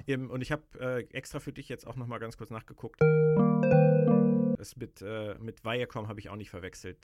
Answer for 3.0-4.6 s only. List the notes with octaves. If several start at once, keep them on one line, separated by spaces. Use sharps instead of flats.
D#3 A#4
G3 A#3
C5
D#3 B4
G3 A#3